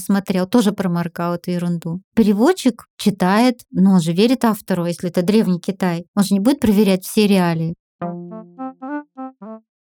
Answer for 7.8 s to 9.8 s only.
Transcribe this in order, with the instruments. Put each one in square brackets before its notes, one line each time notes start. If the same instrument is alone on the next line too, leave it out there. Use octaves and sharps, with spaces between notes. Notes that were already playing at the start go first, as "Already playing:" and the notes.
[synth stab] F3 [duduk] G3
[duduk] A3
C4
C4
D4
C4
G3
A3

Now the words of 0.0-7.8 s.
смотрел, тоже проморгал эту ерунду. Переводчик читает, но он же верит автору, если это древний Китай. Он же не будет проверять все реалии.